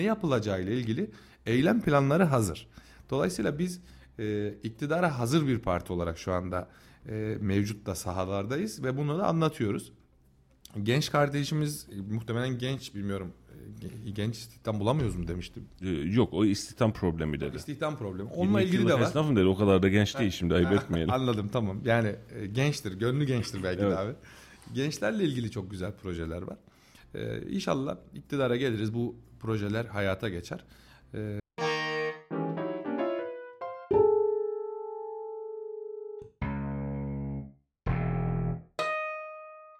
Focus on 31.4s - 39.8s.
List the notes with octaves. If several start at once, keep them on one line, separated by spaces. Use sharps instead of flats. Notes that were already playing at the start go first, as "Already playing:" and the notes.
D#3 A#3
D#3 E3 G#3 C#4 G4 A4
F#3 D#4 E4 G4 C#5 D#5
A#3 C#4 D4 G4
E4 F4 C#5 D#5 E5
B4
C5 F5 C6
G#4 A4
C#2
E1 D#2
D#5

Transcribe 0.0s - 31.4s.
yapılacağı ile ilgili eylem planları hazır. Dolayısıyla biz e, iktidara hazır bir parti olarak şu anda e, mevcut da sahalardayız ve bunu da anlatıyoruz. Genç kardeşimiz e, muhtemelen genç bilmiyorum e, genç istihdam bulamıyoruz mu demiştim. Ee, yok o istihdam problemi dedi. İstihdam problemi. Onunla 22 ilgili de var. Esnafım dedi o kadar da genç değil şimdi ayıp etmeyelim. Anladım tamam. Yani e, gençtir, gönlü gençtir belki Evet. de abi. Gençlerle ilgili çok güzel projeler var. Ee, inşallah iktidara geliriz. Bu projeler hayata geçer. Ee,